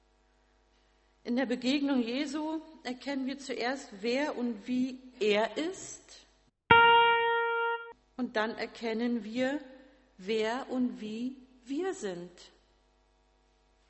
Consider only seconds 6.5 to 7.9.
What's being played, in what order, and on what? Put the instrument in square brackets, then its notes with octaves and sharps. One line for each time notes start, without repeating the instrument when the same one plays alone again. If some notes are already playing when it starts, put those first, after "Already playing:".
[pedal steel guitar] A#4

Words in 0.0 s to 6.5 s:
In der Begegnung Jesu erkennen wir zuerst, wer und wie er ist,